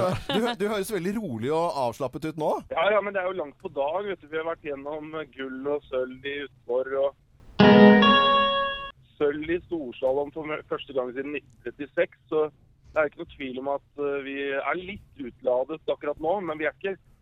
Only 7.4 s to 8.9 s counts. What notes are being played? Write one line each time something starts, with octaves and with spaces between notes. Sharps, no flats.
G#3 B3 A#4
C#5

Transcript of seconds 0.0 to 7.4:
Du, du høres veldig rolig og avslappet ut nå. Ja, ja, men det er jo langt på dag. vet du. Vi har vært gjennom gull og sølv i utfor og